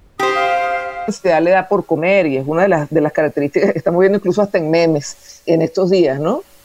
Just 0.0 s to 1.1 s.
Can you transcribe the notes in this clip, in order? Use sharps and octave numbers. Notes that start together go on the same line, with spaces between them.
G4 C5 D#6
F5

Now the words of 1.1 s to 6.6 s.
ansiedad le da por comer y es una de las, de las características que estamos viendo incluso hasta en memes en estos días, ¿no?